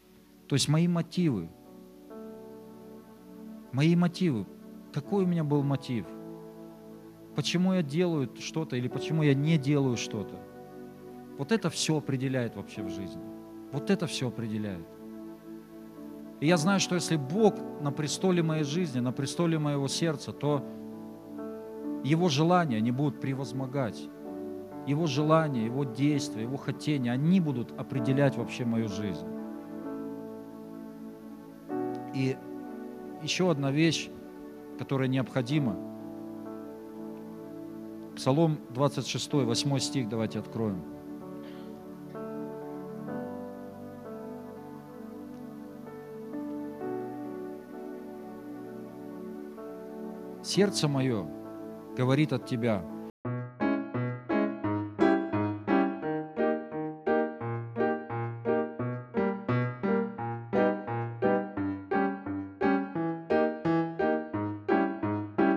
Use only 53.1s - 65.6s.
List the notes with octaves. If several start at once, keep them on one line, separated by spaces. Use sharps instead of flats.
B2
G#3 C#4 E4
B2
G#3 C#4 E4
G#2
G3 C#4 E4 G4
G#2
G3 C#4 E4 G4
D#3
A#3 D#4 G4
D#3
A#3 D#4 G4
A#2
A#3 D#4 G4
A#2
A#3 D#4 G4
B2
G3 A#3
B2
G3 A#3
A#2
G3 B3 D#4 G4
A#2
G3 B3 D#4 G4
G2
G3 C#4 G4
G2
G3 C#4 G4
E3
A#3 D#4 G4
E3
A#3 D#4 G4
G#2
G3 C#4 E4 G4
G#2
G3 C#4 E4 G4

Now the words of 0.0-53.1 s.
То есть мои мотивы, Мои мотивы. Какой у меня был мотив? Почему я делаю что-то или почему я не делаю что-то? Вот это все определяет вообще в жизни. Вот это все определяет. И я знаю, что если Бог на престоле моей жизни, на престоле моего сердца, то Его желания, они будут превозмогать. Его желания, Его действия, Его хотения, они будут определять вообще мою жизнь. И еще одна вещь, которая необходима. Псалом 26, 8 стих давайте откроем. Сердце мое говорит от Тебя,